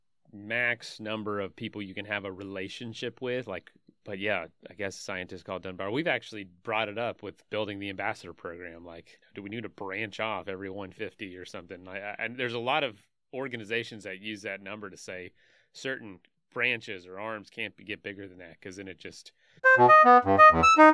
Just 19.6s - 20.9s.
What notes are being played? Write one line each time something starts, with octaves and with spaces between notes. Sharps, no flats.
C5
B2
D#5
B3
G2
D#5
E2
E6
D#4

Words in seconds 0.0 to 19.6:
max number of people you can have a relationship with, like but yeah, I guess scientists call it Dunbar. We've actually brought it up with building the ambassador program. Like, do we need to branch off every 150 or something? I, I, and there's a lot of organizations that use that number to say certain branches or arms can't be, get bigger than that because then it just